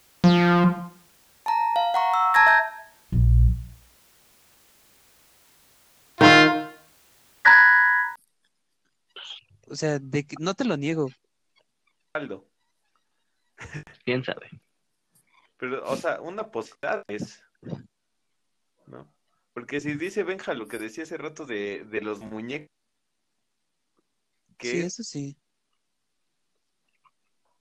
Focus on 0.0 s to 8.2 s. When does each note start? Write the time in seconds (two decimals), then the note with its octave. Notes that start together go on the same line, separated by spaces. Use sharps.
0.24 F3
1.46 A5 A#5
1.76 F5
1.94 F#5 A#5 C#6
2.14 E6
2.34 A5 A#5 G#6 A#6
2.47 E5 G6
3.12 A#1
6.21 D#3 F4 C5 E5
7.45 A#5 B5 F#6 G#6 A#6 B6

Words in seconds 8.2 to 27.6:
O sea, de que, no te lo niego. Aldo. ¿Quién sabe? Pero, o sea, una posibilidad es. ¿No? Porque si dice Benja lo que decía hace rato de, de los muñecos. Que Sí, eso sí.